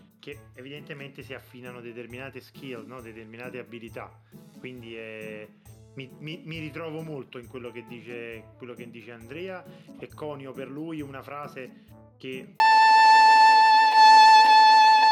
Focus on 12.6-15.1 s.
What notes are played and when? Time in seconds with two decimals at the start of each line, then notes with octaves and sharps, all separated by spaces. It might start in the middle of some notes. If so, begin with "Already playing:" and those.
Already playing: A5
13.94 A5
14.48 A5